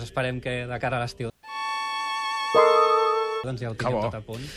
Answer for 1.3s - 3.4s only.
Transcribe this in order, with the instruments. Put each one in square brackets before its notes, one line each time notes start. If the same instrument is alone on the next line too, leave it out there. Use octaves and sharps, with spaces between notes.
[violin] A5 C#6
[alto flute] A4 [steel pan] A#4 D#5 C6 [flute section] D#6